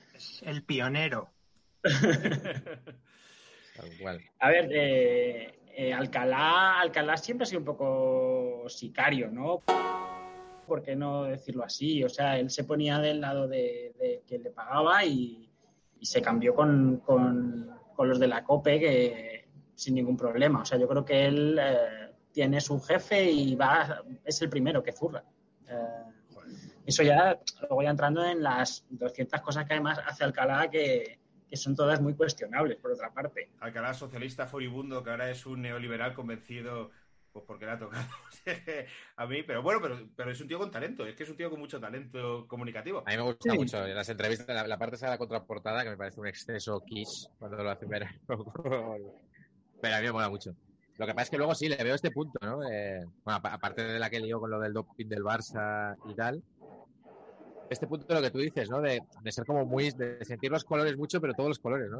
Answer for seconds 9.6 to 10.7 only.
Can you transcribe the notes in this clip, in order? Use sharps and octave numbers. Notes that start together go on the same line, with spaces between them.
F#3 C#4 F#4 A#4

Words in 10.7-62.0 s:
¿Por qué no decirlo así? O sea, él se ponía del lado de, de quien le pagaba y, y se cambió con, con- con los de la COPE que, sin ningún problema. O sea, yo creo que él eh, tiene su jefe y va es el primero que zurra. Eh, eso ya, luego ya entrando en las 200 cosas que además hace Alcalá que, que son todas muy cuestionables, por otra parte. Alcalá socialista furibundo, que ahora es un neoliberal convencido, pues porque le ha tocado a mí. Pero bueno, pero, pero es un tío con talento, es que es un tío con mucho talento comunicativo. A mí me gusta Sí. mucho en las entrevistas, la, la parte esa de la contraportada, que me parece un exceso quiche cuando lo hace ver. Pero a mí me mola mucho. Lo que pasa es que luego sí, le veo este punto, ¿no? Eh, bueno, apa- aparte de la que lío con lo del doping del Barça y tal, este punto de lo que tú dices, ¿no? De, de ser como muy, de sentir los colores mucho, pero todos los colores, ¿no?